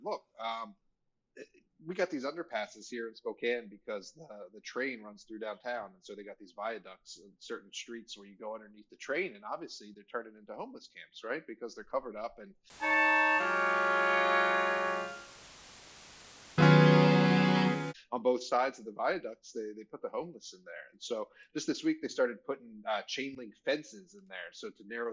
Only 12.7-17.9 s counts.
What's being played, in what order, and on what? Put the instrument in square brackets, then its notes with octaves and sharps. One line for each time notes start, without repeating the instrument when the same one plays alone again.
[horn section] D#4 C#5 A5
F#3 G#3 F4 G4 C#5
[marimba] D#3 [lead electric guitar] F#3 [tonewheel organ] B3 G#4 [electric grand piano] C#4 F4 B4